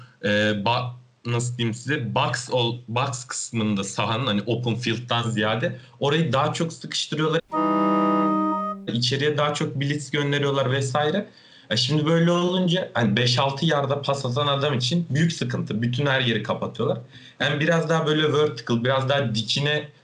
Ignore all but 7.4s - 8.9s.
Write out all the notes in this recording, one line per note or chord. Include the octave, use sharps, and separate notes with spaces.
E3 G3 D#4 D#5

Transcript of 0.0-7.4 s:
e, ba- nasıl diyeyim size box ol box kısmında sahanın hani open field'dan ziyade orayı daha çok sıkıştırıyorlar.